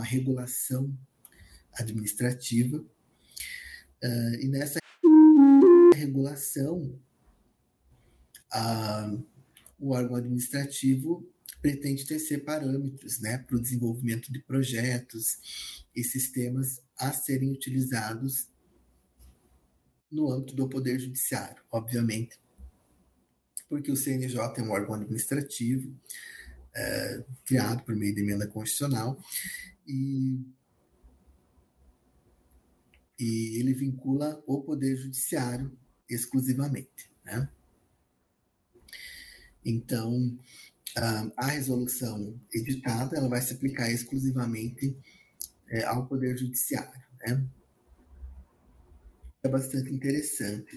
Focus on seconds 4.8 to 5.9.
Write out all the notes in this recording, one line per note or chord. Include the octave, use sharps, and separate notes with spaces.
F4
D#4
D#4
C#4
G4
F4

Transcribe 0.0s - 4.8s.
regulação administrativa, uh, e nessa